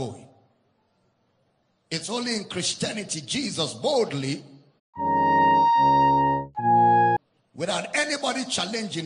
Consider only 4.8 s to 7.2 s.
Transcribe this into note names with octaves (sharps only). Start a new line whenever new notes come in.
F2 D#3 G#3 C#4 A#5
C#2 C#3 G#3 C#4
A#2 F3 A#3 G#5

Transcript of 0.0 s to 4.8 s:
going. It's only in Christianity Jesus boldly,